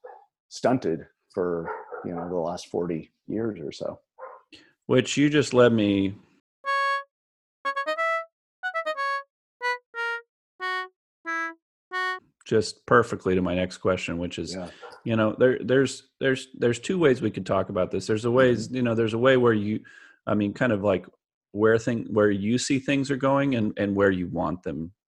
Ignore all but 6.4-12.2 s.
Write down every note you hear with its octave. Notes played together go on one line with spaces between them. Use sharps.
C#5
C#5
C#5
D#5
E5
F#5
E5
D#5
C#5
B4
A#4
F#4
E4
F#4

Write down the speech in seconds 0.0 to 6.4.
stunted for you know the last forty years or so. Which you just led me